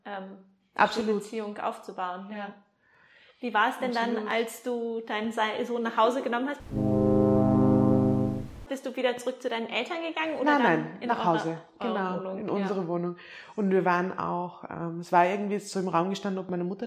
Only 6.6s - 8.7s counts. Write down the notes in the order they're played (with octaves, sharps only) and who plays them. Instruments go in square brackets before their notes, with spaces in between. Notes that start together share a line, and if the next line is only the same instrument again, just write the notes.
[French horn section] G#2 C3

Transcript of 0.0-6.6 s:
Ähm, Absolut. Beziehung aufzubauen. Ja. Wie war es denn Absolut. dann, als du deinen Sohn nach Hause genommen hast?